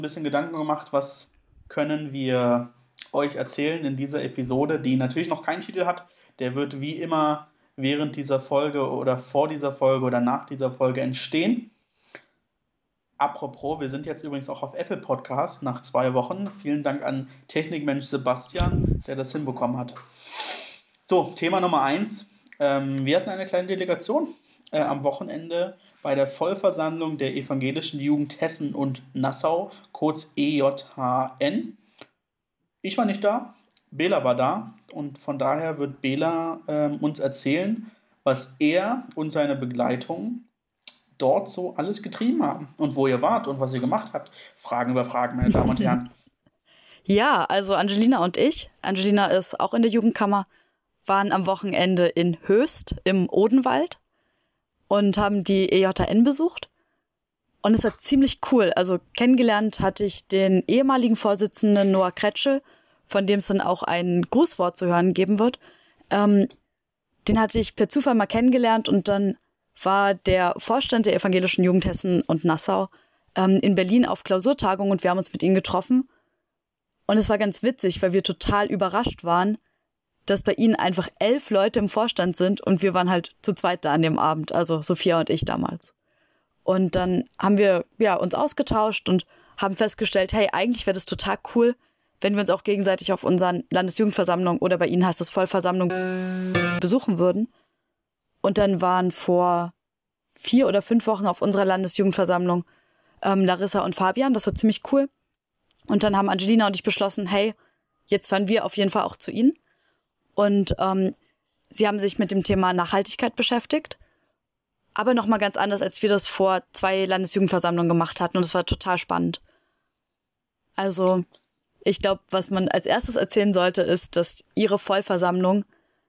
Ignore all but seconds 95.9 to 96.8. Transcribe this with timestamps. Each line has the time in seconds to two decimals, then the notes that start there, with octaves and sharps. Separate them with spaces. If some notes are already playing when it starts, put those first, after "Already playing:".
Already playing: F#3
96.55 F3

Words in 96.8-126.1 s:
besuchen würden. Und dann waren vor vier oder fünf Wochen auf unserer Landesjugendversammlung ähm, Larissa und Fabian. Das war ziemlich cool. Und dann haben Angelina und ich beschlossen, hey, jetzt fahren wir auf jeden Fall auch zu Ihnen. Und ähm, sie haben sich mit dem Thema Nachhaltigkeit beschäftigt. Aber nochmal ganz anders, als wir das vor zwei Landesjugendversammlungen gemacht hatten. Und es war total spannend. Also, ich glaube, was man als erstes erzählen sollte, ist, dass ihre Vollversammlung